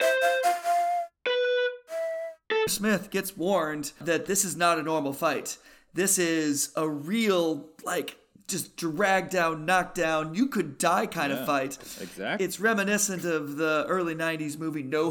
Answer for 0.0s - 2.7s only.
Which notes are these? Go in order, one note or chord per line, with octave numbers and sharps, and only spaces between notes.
C5 E5
F5
F5
F5
B4
E5
A4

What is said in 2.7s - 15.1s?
Smith gets warned that this is not a normal fight. This is a real, like, just drag down, knock down, you could die kind of fight. Exactly. It's reminiscent of the early 90s movie No